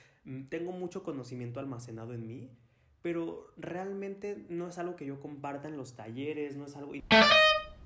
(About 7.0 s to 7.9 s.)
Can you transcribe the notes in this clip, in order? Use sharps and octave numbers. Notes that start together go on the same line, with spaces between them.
A3
D5
D#5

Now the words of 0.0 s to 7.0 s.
mm, tengo mucho conocimiento almacenado en mí, pero realmente no es algo que yo comparta en los talleres, no es algo, y